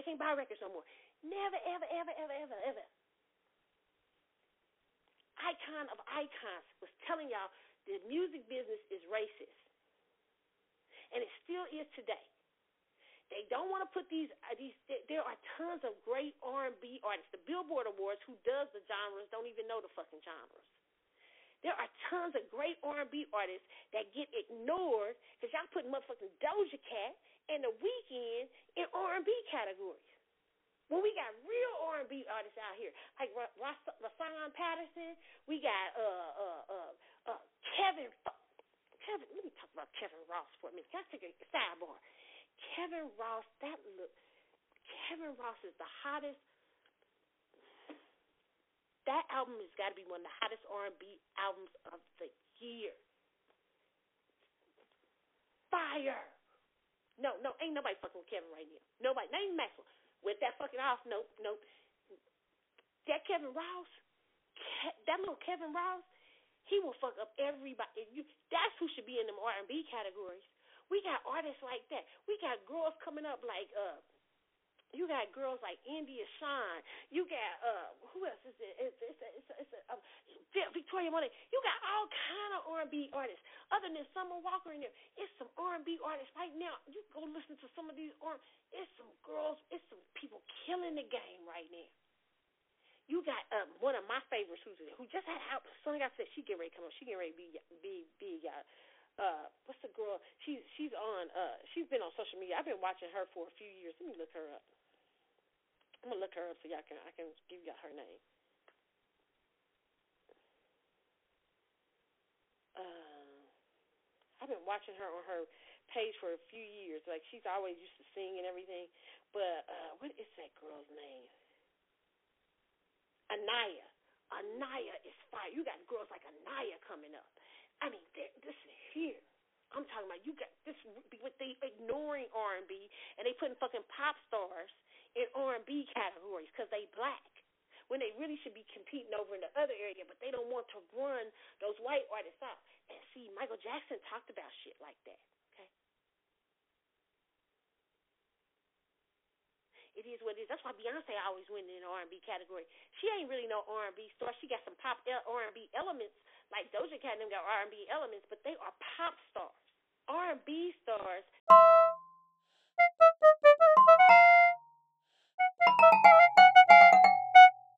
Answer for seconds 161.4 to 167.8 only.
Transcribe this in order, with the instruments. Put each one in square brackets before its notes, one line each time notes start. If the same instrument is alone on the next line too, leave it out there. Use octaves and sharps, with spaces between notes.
[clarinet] E5 [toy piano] C6
[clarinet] F5
E5
D#5
D5
E5
D#5
[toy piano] C6
[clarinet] E5
F#5
[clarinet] F5 [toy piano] A#5
[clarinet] F#5
F5
[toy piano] B5
[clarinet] E5 [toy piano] A#5
[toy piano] A5
[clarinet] F5 [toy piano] G#5
[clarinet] E5
F5
[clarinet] F#5 [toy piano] G5
[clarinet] F#5
[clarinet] F5 [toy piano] G#5
[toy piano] G5
F#5
G5
[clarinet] F#5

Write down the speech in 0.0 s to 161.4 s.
they can't buy records no more. Never, ever, ever, ever, ever, ever. Icon of icons was telling y'all the music business is racist, and it still is today. They don't want to put these uh, these. There are tons of great R&B artists. The Billboard Awards, who does the genres, don't even know the fucking genres. There are tons of great R&B artists that get ignored because y'all putting motherfucking Doja Cat and The Weeknd in R&B categories. When we got real R&B artists out here, like Rahsaan Patterson, we got uh uh uh, uh Kevin. Kevin, let me talk about Kevin Ross for a minute. Can I take a sidebar? Kevin Ross, that look, Kevin Ross is the hottest. That album has got to be one of the hottest R&B albums of the year. Fire. No, no, ain't nobody fucking with Kevin right now. Nobody, not even Maxwell. With that fucking house, nope, nope. That Kevin Ross, that little Kevin Ross, he will fuck up everybody. You, that's who should be in them R&B categories. We got artists like that. We got girls coming up like uh you got girls like India Shawn. You got uh who else is it? It's it's it's, it's uh, Victoria Monet. You got all kind of R&B artists. Other than Summer Walker in there, it's some R&B artists right now. You go listen to some of these R. It's some girls. It's some people killing the game right now. You got um, one of my favorites who's who just had out. Something I said she get ready to come up. She get ready to be be big. Uh, uh what's the girl? She's she's on uh she's been on social media. I've been watching her for a few years. Let me look her up. I'm gonna look her up so y'all can I can give y'all her name. Uh, I've been watching her on her page for a few years. Like she's always used to sing and everything. But uh what is that girl's name? Anaya. Anaya is fire. You got girls like Anaya coming up. I mean, this is here. I'm talking about you got this with the ignoring R&B and they putting fucking pop stars in R&B categories because they black when they really should be competing over in the other area, but they don't want to run those white artists out. And see, Michael Jackson talked about shit like that. Okay, it is what it is. That's why Beyonce always wins in the R&B category. She ain't really no R&B star. She got some pop R&B elements, like Doja Cat and them got R&B elements, but they are pop stars. R&B stars